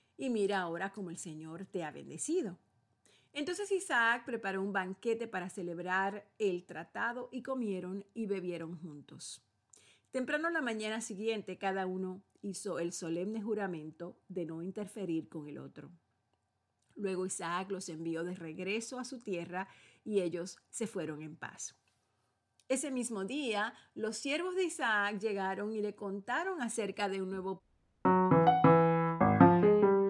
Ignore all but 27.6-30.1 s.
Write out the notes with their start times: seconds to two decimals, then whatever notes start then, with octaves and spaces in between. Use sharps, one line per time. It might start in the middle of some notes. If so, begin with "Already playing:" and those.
28.05 F#3
28.31 E3
28.47 F#5
28.64 E3
29.20 G#1
29.40 F3
29.63 G#3
29.82 G3